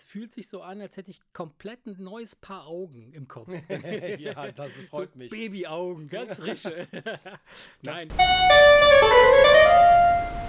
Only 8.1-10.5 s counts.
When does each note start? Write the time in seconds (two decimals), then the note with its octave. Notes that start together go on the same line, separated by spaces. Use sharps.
8.19 F#5
8.50 D5
8.82 D5
8.91 C#5
9.02 A4
9.12 B4
9.23 C5
9.33 C#5
9.44 D5
9.54 D#5
9.65 F5